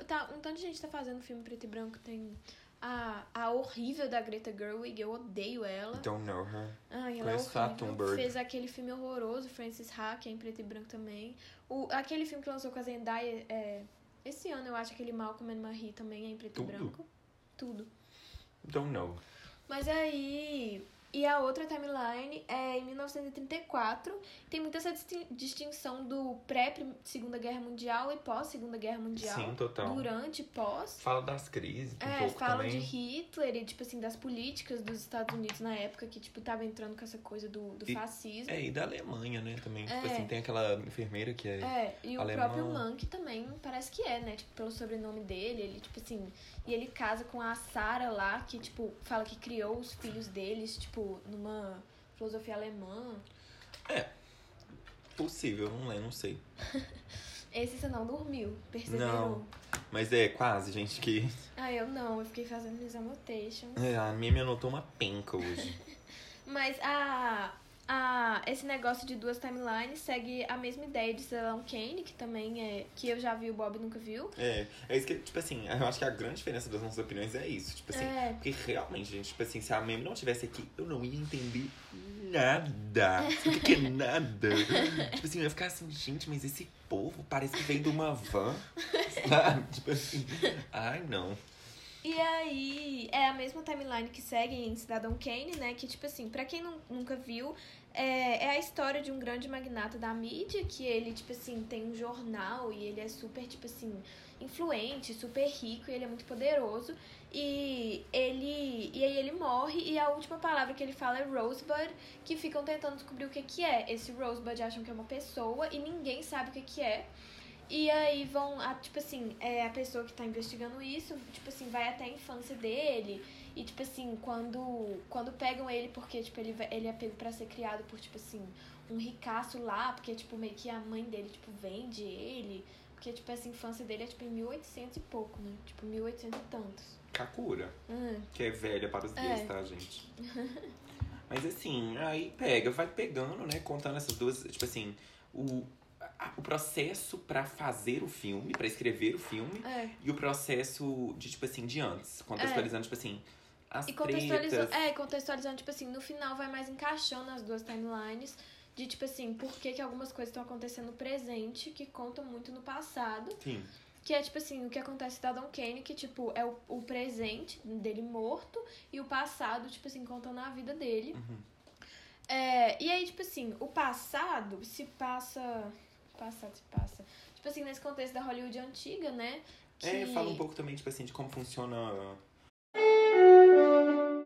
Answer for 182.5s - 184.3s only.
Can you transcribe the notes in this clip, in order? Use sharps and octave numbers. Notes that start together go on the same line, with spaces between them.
A4
F#4
D4